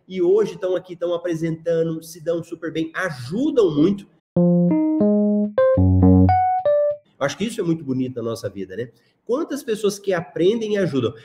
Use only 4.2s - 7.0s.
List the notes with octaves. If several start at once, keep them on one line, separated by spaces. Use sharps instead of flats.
F3
D#4
G#3
C5
F#2
F#2
F#5
D5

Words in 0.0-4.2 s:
E hoje estão aqui, estão apresentando, se dão super bem, ajudam muito.